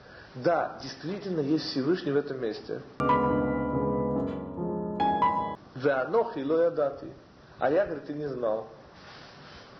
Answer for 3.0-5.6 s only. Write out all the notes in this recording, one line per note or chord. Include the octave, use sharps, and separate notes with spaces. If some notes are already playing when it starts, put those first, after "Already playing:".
Already playing: D2 C#3 G#3 B3 D6 F6
B5
D2
C#3 G#3 B3
F#2
F3 G#3
F#2 G#5
B5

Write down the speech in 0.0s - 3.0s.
Да, действительно есть Всевышний в этом месте.